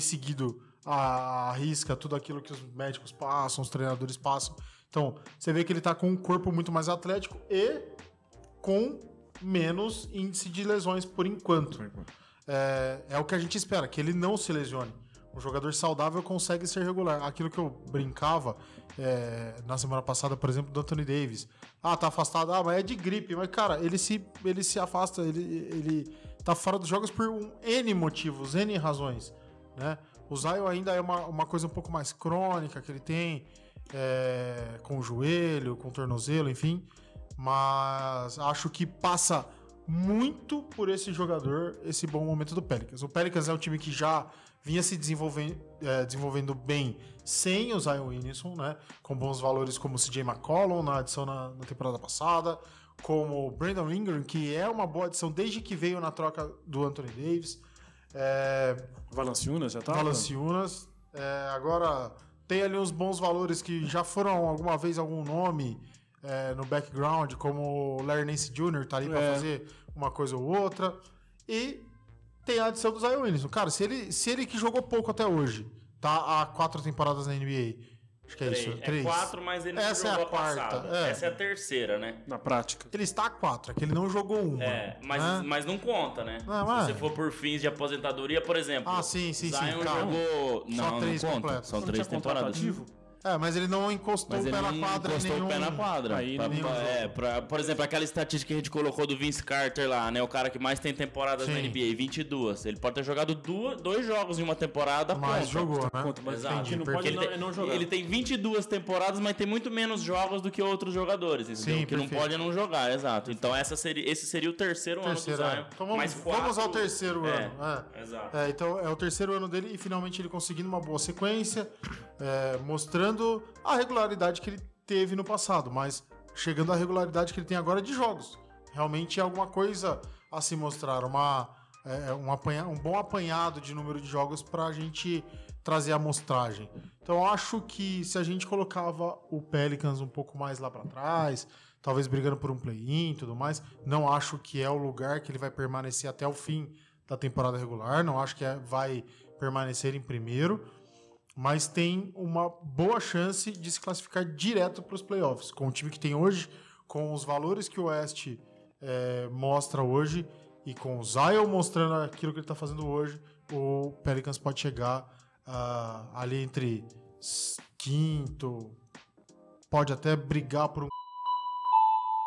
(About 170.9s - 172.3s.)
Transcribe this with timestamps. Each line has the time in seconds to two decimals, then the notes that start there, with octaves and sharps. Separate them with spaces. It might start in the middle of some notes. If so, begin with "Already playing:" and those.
Already playing: B5
171.26 B5
171.65 B5
171.72 A5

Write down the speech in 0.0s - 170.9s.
seguido a, a risca tudo aquilo que os médicos passam, os treinadores passam. Então, você vê que ele tá com um corpo muito mais atlético e com menos índice de lesões por enquanto é, é o que a gente espera, que ele não se lesione. Um jogador saudável consegue ser regular. Aquilo que eu brincava é, na semana passada, por exemplo, do Anthony Davis. Ah, tá afastado. Ah, mas é de gripe. Mas, cara, ele se, ele se afasta, ele, ele tá fora dos jogos por um N motivos, N razões. Né? O Zion ainda é uma, uma coisa um pouco mais crônica que ele tem, é, com o joelho, com o tornozelo, enfim. Mas acho que passa muito por esse jogador, esse bom momento do Pelicans. O Pelicans é um time que já vinha se desenvolvendo, é, desenvolvendo bem sem o Zion Williamson, né? Com bons valores como o CJ McCollum na adição na, na temporada passada, como o Brandon Ingram, que é uma boa adição desde que veio na troca do Anthony Davis. É, Valanciunas já tá? Valanciunas. É, agora, tem ali uns bons valores que já foram alguma vez algum nome é, no background, como o Larry Nance Jr. tá ali pra É. fazer uma coisa ou outra. E tem a adição do Zion Williamson. Cara, se ele, se ele que jogou pouco até hoje, tá há quatro temporadas na NBA. Acho que é isso. Três. É Três. quatro, mas ele não Essa é jogou a a quarta, passada. é. Essa é a terceira, né? Na prática. Ele está a quatro, é que ele não jogou uma. É, mas, né? mas não conta, né? Não, Se mas- você for por fins de aposentadoria, por exemplo. Ah, sim, sim, sim, Zion jogou. Só Não, três não conta. completos. São Não três temporadas. ativo? É, mas ele não encostou Mas o pé não na quadra encostou nenhum... o pé na quadra. Aí, Pra- nenhum é, pra- por exemplo, aquela estatística que a gente colocou do Vince Carter lá, né? O cara que mais tem temporadas na Sim. NBA, 22. Ele pode ter jogado duas, dois jogos em uma temporada. Mas jogou, né? Conta, mas Exato. a gente não pode Ele não, tem, é não jogar. ele tem 22 temporadas, mas tem muito menos jogos do que outros jogadores. Entendeu? Sim, o que não perfeito. pode é não jogar, exato. Então essa seria, esse seria o terceiro, Terceiro, ano do é. Zion. Então vamos, quatro- vamos ao terceiro É, ano. É. Exato. É, então é o terceiro ano dele e finalmente ele conseguindo uma boa sequência, é, mostrando a regularidade que ele teve no passado, mas chegando à regularidade que ele tem agora de jogos. Realmente é alguma coisa a se mostrar, uma, é, um, apanha, um bom apanhado de número de jogos para a gente trazer a amostragem. Então acho que se a gente colocava o Pelicans um pouco mais lá para trás, talvez brigando por um play-in e tudo mais, não acho que é o lugar que ele vai permanecer até o fim da temporada regular, não acho que é- vai permanecer em primeiro, mas tem uma boa chance de se classificar direto para os playoffs. Com o time que tem hoje, com os valores que o Oeste é, mostra hoje e com o Zion mostrando aquilo que ele está fazendo hoje, o Pelicans pode chegar ah, ali entre quinto, pode até brigar por um